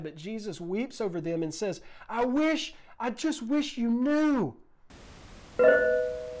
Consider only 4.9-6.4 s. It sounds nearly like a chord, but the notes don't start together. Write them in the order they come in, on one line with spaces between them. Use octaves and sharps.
B4 D#5 C5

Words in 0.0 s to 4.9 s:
But Jesus weeps over them and says, I wish, I just wish you knew